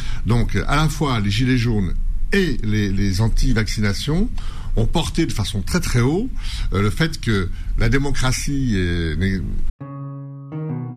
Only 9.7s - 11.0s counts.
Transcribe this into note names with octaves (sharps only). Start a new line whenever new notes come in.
C#3
D#3
B2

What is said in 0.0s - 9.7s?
Donc à la fois les gilets jaunes et les, les anti-vaccinations ont porté de façon très très haut euh, le fait que la démocratie est,